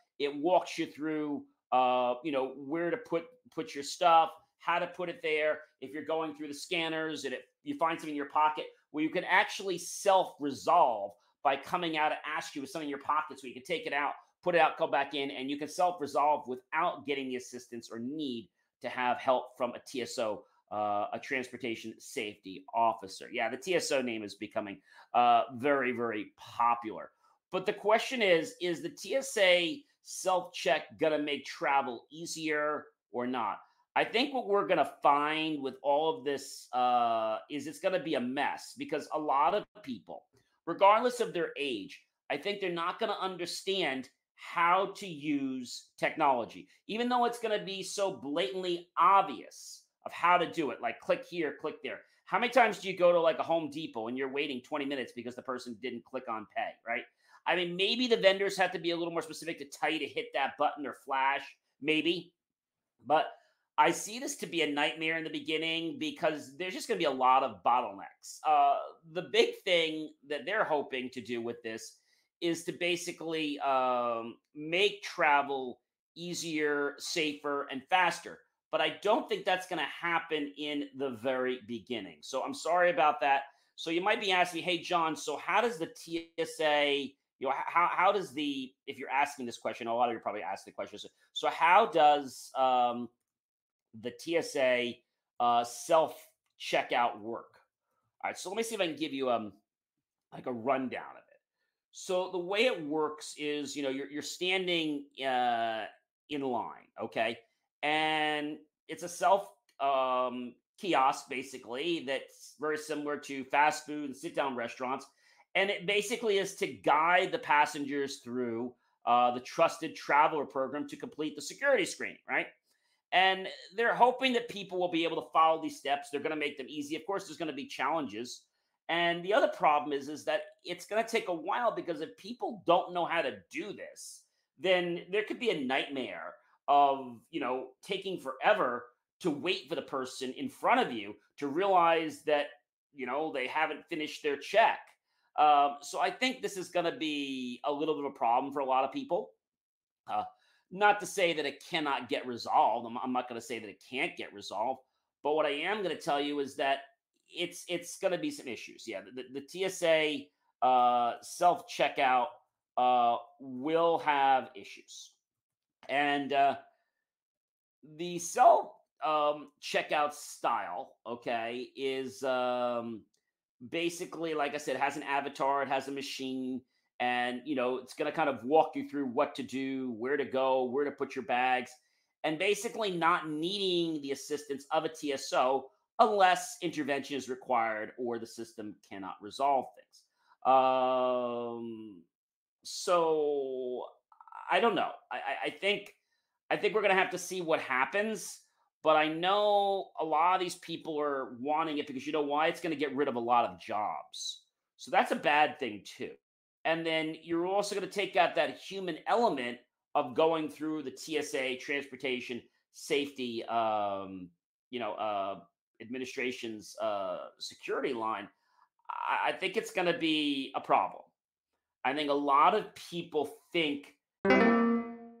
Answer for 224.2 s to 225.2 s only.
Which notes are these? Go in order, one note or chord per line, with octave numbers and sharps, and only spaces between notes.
G3
C4
E4
A#3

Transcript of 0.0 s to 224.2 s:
It walks you through, uh, you know, where to put put your stuff, how to put it there. If you're going through the scanners and it, you find something in your pocket, where you can actually self resolve by coming out and ask you with something in your pocket, so you can take it out, put it out, go back in, and you can self resolve without getting the assistance or need to have help from a TSO uh, a transportation safety officer. Yeah, the TSO name is becoming uh, very, very popular. But the question is is the TSA self check going to make travel easier or not? I think what we're going to find with all of this uh, is it's going to be a mess because a lot of people, regardless of their age, I think they're not going to understand how to use technology, even though it's going to be so blatantly obvious of how to do it. Like click here, click there. How many times do you go to like a Home Depot and you're waiting 20 minutes because the person didn't click on pay, right? I mean, maybe the vendors have to be a little more specific to tell you to hit that button or flash. maybe. But I see this to be a nightmare in the beginning because there's just going to be a lot of bottlenecks. Uh, the big thing that they're hoping to do with this is to basically um, make travel easier, safer, and faster. But I don't think that's going to happen in the very beginning. So I'm sorry about that. So you might be asking, hey, John, so how does the TSA, you know, how, how does the, if you're asking this question, a lot of you probably ask the question. So, so how does um, the TSA uh, self checkout work? All right, so let me see if I can give you um like a rundown of it. So the way it works is, you know, you're you're standing uh, in line, okay, and it's a self um, kiosk basically that's very similar to fast food and sit down restaurants. And it basically is to guide the passengers through uh, the trusted traveler program to complete the security screen, right? And they're hoping that people will be able to follow these steps. They're going to make them easy. Of course, there's going to be challenges. And the other problem is, is that it's going to take a while because if people don't know how to do this, then there could be a nightmare of, you know, taking forever to wait for the person in front of you to realize that you know they haven't finished their check. Um, so I think this is going to be a little bit of a problem for a lot of people. Uh, not to say that it cannot get resolved. I'm, I'm not going to say that it can't get resolved. But what I am going to tell you is that it's it's going to be some issues. Yeah, the, the, TSA uh, self checkout uh, will have issues, and uh, the self um, checkout style, okay, is um, basically, like I said, has an avatar, it has a machine, and you know, it's going to kind of walk you through what to do, where to go, where to put your bags, and basically not needing the assistance of a TSO unless intervention is required or the system cannot resolve things. Um, so I don't know. I, I think I think we're going to have to see what happens. But I know a lot of these people are wanting it because you know why? It's going to get rid of a lot of jobs. So that's a bad thing too. And then you're also going to take out that human element of going through the TSA transportation safety, um, you know, uh, administration's uh, security line. I, I think it's going to be a problem. I think a lot of people think